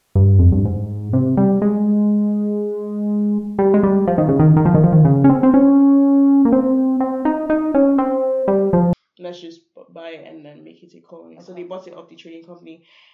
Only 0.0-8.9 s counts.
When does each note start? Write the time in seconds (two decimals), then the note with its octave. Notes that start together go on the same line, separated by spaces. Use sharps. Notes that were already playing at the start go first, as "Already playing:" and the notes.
0.15 G2
0.39 F2
0.52 G2
0.65 G#2
1.13 C3
1.37 G3
1.62 G#3
3.59 G3
3.74 G#3
3.83 G3
4.07 F3
4.18 D#3
4.28 C#3
4.39 D#3
4.56 D#3
4.65 F3
4.74 D#3
4.83 F3
4.92 D#3
5.05 C#3
5.24 C#4
5.29 C4
5.43 C4
5.54 C#4
6.45 A#3
6.52 C4
7.00 C4
7.25 D#4
7.50 D#4
7.74 C#4
7.98 C4
8.48 G3
8.73 F3